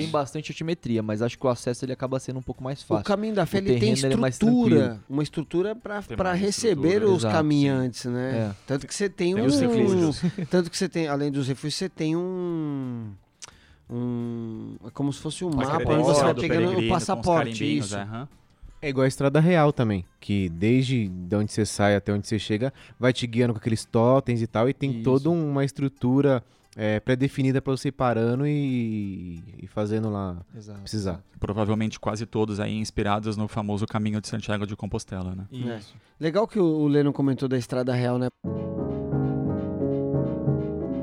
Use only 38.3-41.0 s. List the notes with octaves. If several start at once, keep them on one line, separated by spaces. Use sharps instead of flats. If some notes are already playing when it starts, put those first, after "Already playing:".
F#2 C#3 E3 A3 C#4
D#2 C#3 G#3 D#4
C#2 C3 D#3 G#3 C4
F#2 D#3 G#3 D#4
C#3 G#3 C#4 E4
E2 D#3 F#3 A3 D#4
D#2 D#3 G#3
C3 F#3 C#4 E4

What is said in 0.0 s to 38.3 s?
tem bastante altimetria, mas acho que o acesso ele acaba sendo um pouco mais O fácil. caminho da fé O ele tem é estrutura, uma estrutura para receber estrutura, os exato, caminhantes, né? É. Tanto que você tem, Tem um, os refúgios. tanto que você tem, além dos refúgios, você tem um um é como se fosse um mapa onde você vai do pegando o passaporte, carimbinhos, isso. é, aham. É igual a estrada real também, que desde de onde você sai até onde você chega, vai te guiando com aqueles totens e tal, e tem Isso. toda uma estrutura é, pré-definida pra você ir parando e, e fazendo lá Exato. precisar. Provavelmente quase todos aí inspirados no famoso caminho de Santiago de Compostela, né? Isso. Legal que o, Leno comentou da estrada real, né?